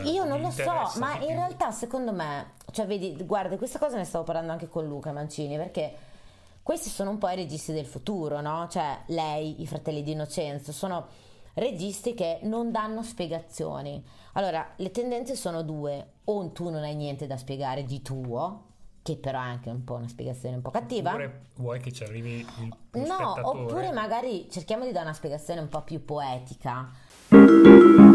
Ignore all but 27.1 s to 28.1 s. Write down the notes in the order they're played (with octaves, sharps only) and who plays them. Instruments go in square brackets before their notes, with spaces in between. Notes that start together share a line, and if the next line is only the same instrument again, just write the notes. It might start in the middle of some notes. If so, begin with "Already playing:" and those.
[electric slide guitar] G#3 C#4 G4 A#4
[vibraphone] E4
[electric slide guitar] G#3 C#4 G4 A#4 [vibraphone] F4
[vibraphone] E4
[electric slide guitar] G#3 C#4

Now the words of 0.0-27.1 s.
Io non lo so, ma in più. realtà secondo me, cioè vedi, guarda, questa cosa ne stavo parlando anche con Luca Mancini, perché questi sono un po' i registi del futuro, no? Cioè lei, i fratelli di Innocenzo, sono registi che non danno spiegazioni. Allora, le tendenze sono due, o tu non hai niente da spiegare di tuo, che però è anche un po' una spiegazione un po' cattiva. Oppure vuoi che ci arrivi il, No, spettatore. oppure magari cerchiamo di dare una spiegazione un po' più poetica.